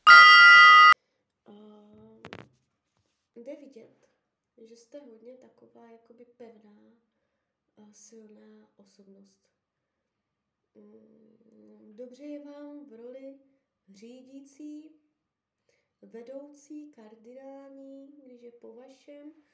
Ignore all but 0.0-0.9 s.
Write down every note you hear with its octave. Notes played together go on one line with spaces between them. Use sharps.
D#6 F6 B6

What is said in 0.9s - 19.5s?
A jde vidět, že jste hodně taková jakoby pevná, silná osobnost. Mm, dobře je vám v roli řídící, vedoucí, kardinální, když je po vašem,